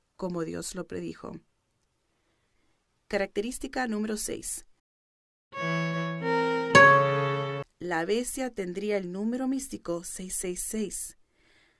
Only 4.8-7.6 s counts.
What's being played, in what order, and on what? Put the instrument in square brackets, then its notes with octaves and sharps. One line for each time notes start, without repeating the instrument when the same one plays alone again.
[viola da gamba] E3 C#5
C4 A#4
[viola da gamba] C#3 A4 [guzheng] C#5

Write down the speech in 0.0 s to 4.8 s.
como Dios lo predijo. Característica número 6.